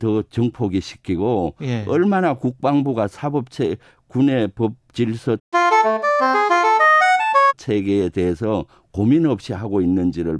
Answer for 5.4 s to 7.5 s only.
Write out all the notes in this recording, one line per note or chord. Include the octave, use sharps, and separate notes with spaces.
F4
A4
A3
D5
C4
G#4
F4
A4
D#5
F#5
A5
C#5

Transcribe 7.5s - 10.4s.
체계에 대해서 고민 없이 하고 있는지를